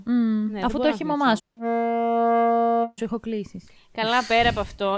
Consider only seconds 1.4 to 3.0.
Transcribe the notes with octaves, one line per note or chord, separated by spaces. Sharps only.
A#3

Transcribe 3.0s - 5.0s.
σου, έχω κλείσει. Καλά, πέρα από αυτό.